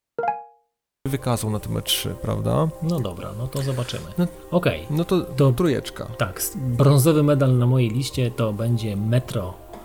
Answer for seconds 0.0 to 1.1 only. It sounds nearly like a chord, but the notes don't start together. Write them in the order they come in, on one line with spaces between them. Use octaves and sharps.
A#4 F5 G#5